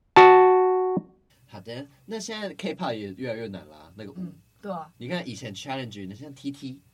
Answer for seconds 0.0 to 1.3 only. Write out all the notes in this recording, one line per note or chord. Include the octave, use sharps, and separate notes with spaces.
F#4 A5